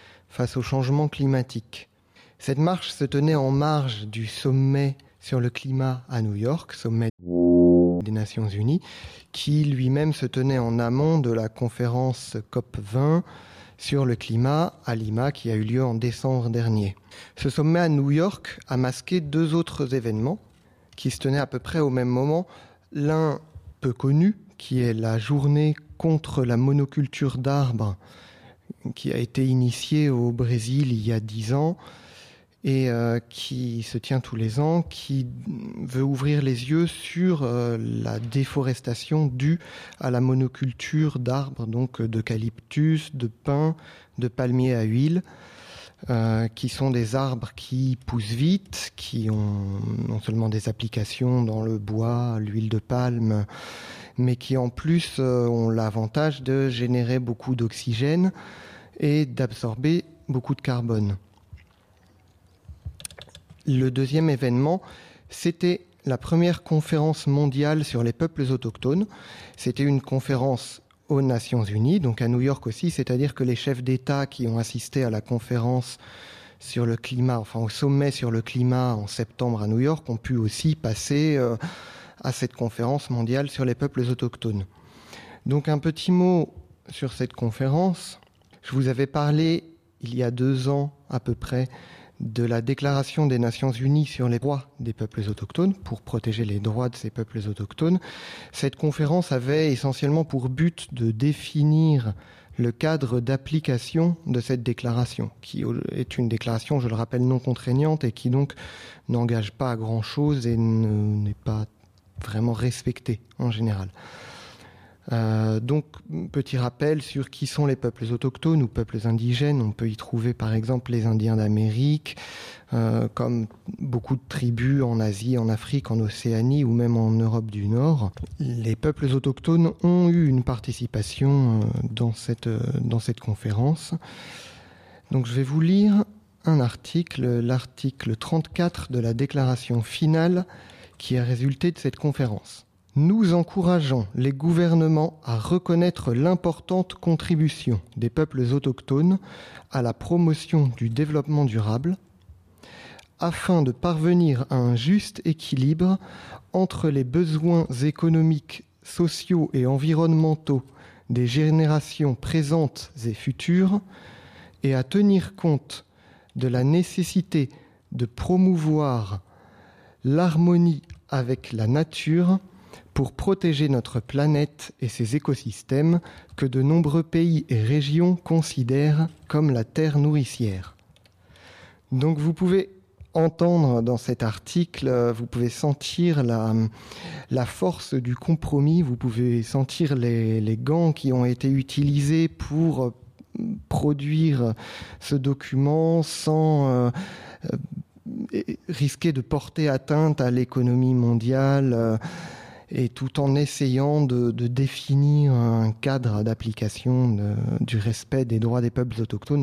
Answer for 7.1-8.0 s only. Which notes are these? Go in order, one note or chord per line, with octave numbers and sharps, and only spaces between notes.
F2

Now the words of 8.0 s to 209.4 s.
des Nations Unies, qui lui-même se tenait en amont de la conférence COP 20 sur le climat à Lima qui a eu lieu en décembre dernier. Ce sommet à New York a masqué deux autres événements qui se tenaient à peu près au même moment. L'un peu connu, qui est la journée contre la monoculture d'arbres, qui a été initiée au Brésil il y a dix ans et euh, qui se tient tous les ans, qui veut ouvrir les yeux sur euh, la déforestation due à la monoculture d'arbres, donc d'eucalyptus, de pins, de palmiers à huile, euh, qui sont des arbres qui poussent vite, qui ont non seulement des applications dans le bois, l'huile de palme, mais qui en plus ont l'avantage de générer beaucoup d'oxygène et d'absorber beaucoup de carbone. Le deuxième événement, c'était la première conférence mondiale sur les peuples autochtones. C'était une conférence aux Nations Unies, donc à New York aussi, c'est-à-dire que les chefs d'État qui ont assisté à la conférence sur le climat, enfin au sommet sur le climat en septembre à New York, ont pu aussi passer euh, à cette conférence mondiale sur les peuples autochtones. Donc un petit mot sur cette conférence. Je vous avais parlé il y a deux ans à peu près de la Déclaration des Nations Unies sur les droits des peuples autochtones pour protéger les droits de ces peuples autochtones. Cette conférence avait essentiellement pour but de définir le cadre d'application de cette déclaration, qui est une déclaration, je le rappelle, non contraignante et qui donc n'engage pas à grand-chose et n'est pas vraiment respectée en général. Euh, donc, petit rappel sur qui sont les peuples autochtones ou peuples indigènes. On peut y trouver par exemple les Indiens d'Amérique, euh, comme beaucoup de tribus en Asie, en Afrique, en Océanie ou même en Europe du Nord. Les peuples autochtones ont eu une participation euh, dans, cette, dans cette conférence. Donc je vais vous lire un article, l'article 34 de la déclaration finale qui a résulté de cette conférence. Nous encourageons les gouvernements à reconnaître l'importante contribution des peuples autochtones à la promotion du développement durable afin de parvenir à un juste équilibre entre les besoins économiques, sociaux et environnementaux des générations présentes et futures et à tenir compte de la nécessité de promouvoir l'harmonie avec la nature pour protéger notre planète et ses écosystèmes que de nombreux pays et régions considèrent comme la terre nourricière. Donc vous pouvez entendre dans cet article, vous pouvez sentir la, force du compromis, vous pouvez sentir les, gants qui ont été utilisés pour produire ce document sans euh, euh, risquer de porter atteinte à l'économie mondiale. Euh, et tout en essayant de, définir un cadre d'application du respect des droits des peuples autochtones.